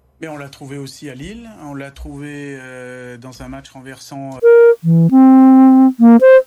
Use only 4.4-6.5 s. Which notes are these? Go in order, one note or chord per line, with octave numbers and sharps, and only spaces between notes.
A#4
E3
C4
A#3
C5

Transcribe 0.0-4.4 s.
Mais on l'a trouvé aussi à Lille, on l'a trouvé euh, dans un match renversant